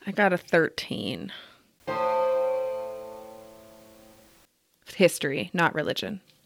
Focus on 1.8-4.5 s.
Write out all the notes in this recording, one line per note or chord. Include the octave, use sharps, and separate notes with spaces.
A2 C5